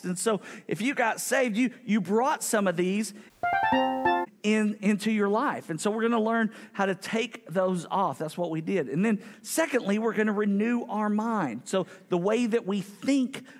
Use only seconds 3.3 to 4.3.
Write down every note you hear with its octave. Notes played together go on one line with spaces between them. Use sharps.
F5
G5
A5
C4 A#5
F4 A5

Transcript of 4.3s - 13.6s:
in, into your life. And so we're going to learn how to take those off. That's what we did. And then, secondly, we're going to renew our mind. So the way that we think